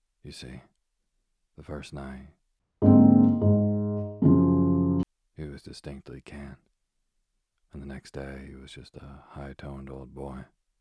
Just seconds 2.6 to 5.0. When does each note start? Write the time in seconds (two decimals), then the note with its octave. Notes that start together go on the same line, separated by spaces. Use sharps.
2.82 G#2 D3 A#3 C4
3.41 G#2
4.22 F#2 C#3 F3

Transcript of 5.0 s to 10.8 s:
he was distinctly canned, and the next day he was just a high-toned old boy